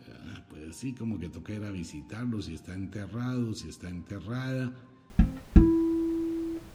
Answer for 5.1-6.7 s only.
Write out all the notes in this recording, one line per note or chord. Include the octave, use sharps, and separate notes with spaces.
C4
E4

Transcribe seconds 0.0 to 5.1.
Ah, pues sí, como que toca ir a visitarlo si está enterrado, si está enterrada.